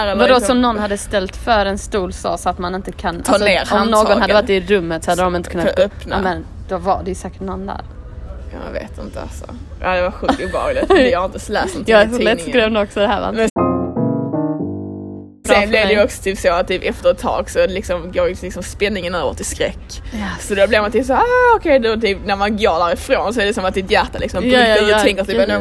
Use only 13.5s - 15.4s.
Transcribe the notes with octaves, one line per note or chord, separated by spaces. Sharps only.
B1 F2 C4 F4 C6 D#6
A#2 C#3 E3 G#3 A#3
D#3 D4
G1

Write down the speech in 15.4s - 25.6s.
bra sen blev det ju också typ så att typ efter ett tag så liksom går liksom spänningen över till skräck. Ja. Så då blir man typ så ah okej då typ när man går därifrån så är det som att ditt hjärta liksom bryter ja, och ja, du tänker typ att